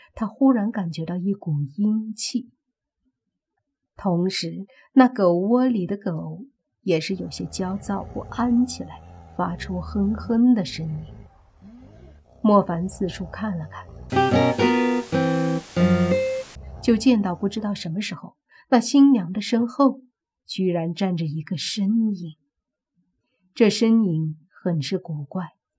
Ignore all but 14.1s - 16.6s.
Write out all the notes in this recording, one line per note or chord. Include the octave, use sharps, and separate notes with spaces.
C3 G4
B2 C#4 A#4
B3 F4 F#4 A#4 B4
E3 C4
F#2 F3
C5